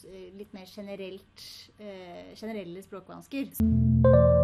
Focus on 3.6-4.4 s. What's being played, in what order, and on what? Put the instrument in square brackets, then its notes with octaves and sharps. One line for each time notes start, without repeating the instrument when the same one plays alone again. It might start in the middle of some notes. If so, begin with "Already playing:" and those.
Already playing: [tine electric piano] E2 A3
B2
E2
C5
E3 D5